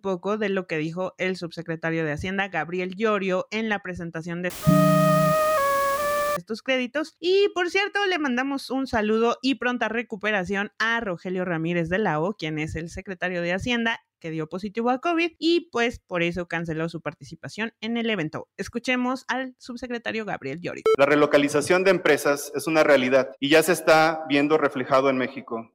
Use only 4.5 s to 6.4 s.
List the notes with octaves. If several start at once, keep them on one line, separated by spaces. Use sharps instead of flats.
D#3 F#3 B3 D4 D#5
C#5
D5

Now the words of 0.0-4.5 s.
poco de lo que dijo el subsecretario de Hacienda, Gabriel Llorio, en la presentación de